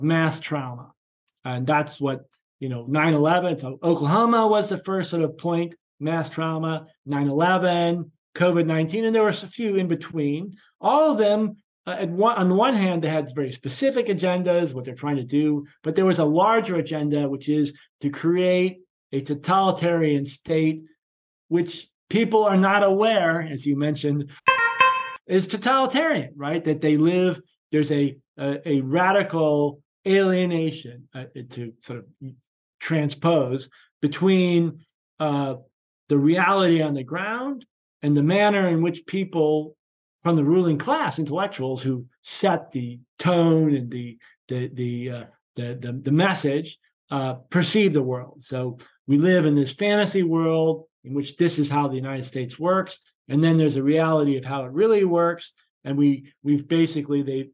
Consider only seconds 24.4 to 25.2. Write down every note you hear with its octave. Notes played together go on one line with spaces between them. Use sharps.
C5
A#4
C5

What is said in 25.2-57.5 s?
is totalitarian, right? That they live, there's a, a, a radical alienation uh, to sort of transpose between uh, the reality on the ground and the manner in which people from the ruling class, intellectuals who set the tone and the the the uh, the, the, the message, uh, perceive the world. So we live in this fantasy world in which this is how the United States works, and then there's a reality of how it really works, and we we've basically they